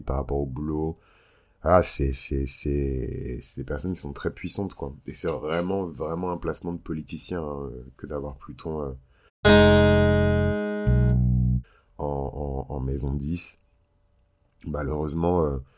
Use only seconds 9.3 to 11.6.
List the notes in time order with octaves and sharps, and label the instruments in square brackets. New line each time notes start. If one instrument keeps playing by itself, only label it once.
[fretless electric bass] F1 [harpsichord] G#3 D#4
[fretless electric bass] B1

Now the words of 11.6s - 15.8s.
en, maison 10. Malheureusement,